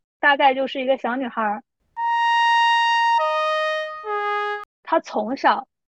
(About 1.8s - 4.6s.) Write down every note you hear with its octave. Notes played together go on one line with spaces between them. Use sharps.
A#5
D#5
G#4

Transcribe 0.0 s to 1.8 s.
大概就是一个小女孩，